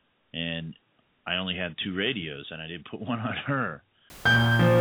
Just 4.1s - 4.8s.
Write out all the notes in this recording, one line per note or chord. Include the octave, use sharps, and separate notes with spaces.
A#2 G6
F3